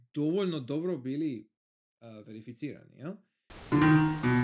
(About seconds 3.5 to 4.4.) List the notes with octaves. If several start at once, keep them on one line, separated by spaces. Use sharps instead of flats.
D3
D#3
B2